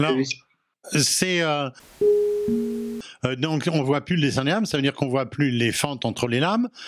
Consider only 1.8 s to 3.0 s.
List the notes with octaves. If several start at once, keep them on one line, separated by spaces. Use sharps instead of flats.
G#4
A#3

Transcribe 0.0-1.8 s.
c'est